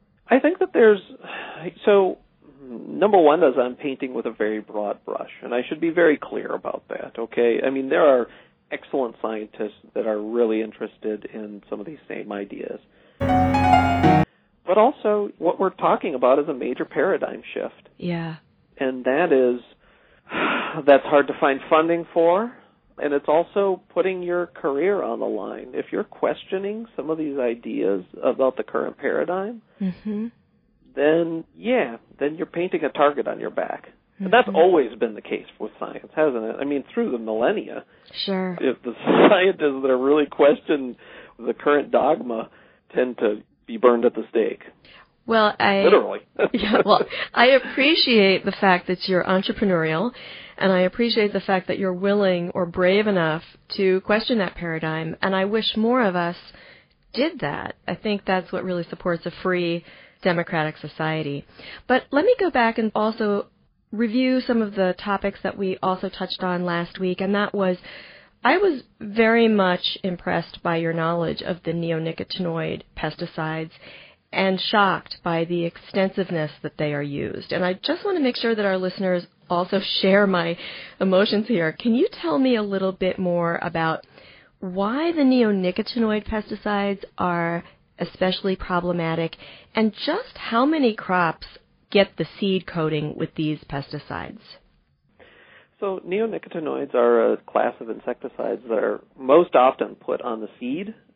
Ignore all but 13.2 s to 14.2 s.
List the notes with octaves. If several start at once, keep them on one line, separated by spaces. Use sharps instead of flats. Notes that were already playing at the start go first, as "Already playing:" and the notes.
Already playing: F#1 F2 C3 C#5
F#5
G#5
F#5
F5
D#3 F#3 F#5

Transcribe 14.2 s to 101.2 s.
but also what we're talking about is a major paradigm shift. Yeah, and that is that's hard to find funding for and it's also putting your career on the line. If you're questioning some of these ideas about the current paradigm, mm-hmm. then yeah, then you're painting a target on your back. Mm-hmm. And that's mm-hmm. always been the case with science, hasn't it? I mean, through the millennia. Sure. If the scientists that are really question the current dogma tend to be burned at the stake. Well, I literally. yeah, well, I appreciate the fact that you're entrepreneurial and I appreciate the fact that you're willing or brave enough to question that paradigm. And I wish more of us did that. I think that's what really supports a free democratic society. But let me go back and also review some of the topics that we also touched on last week, and that was I was very much impressed by your knowledge of the neonicotinoid pesticides and shocked by the extensiveness that they are used. And I just want to make sure that our listeners also share my emotions here. Can you tell me a little bit more about why the neonicotinoid pesticides are especially problematic and just how many crops get the seed coating with these pesticides? So neonicotinoids are a class of insecticides that are most often put on the seed.